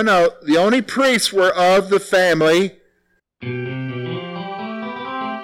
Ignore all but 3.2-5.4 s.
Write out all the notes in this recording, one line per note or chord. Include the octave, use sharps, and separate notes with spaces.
B2 G4
C3
B2
E3
F3
G3
A3
B3
B3
C4
A3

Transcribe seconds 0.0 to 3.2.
no. The only priests were of the family,